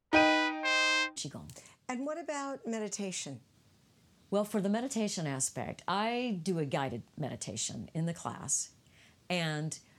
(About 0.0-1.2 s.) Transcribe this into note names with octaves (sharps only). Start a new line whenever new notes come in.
D#4 B4 G5 D#7
C5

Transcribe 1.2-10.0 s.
Qigong. And what about meditation? Well, for the meditation aspect, I do a guided meditation in the class, and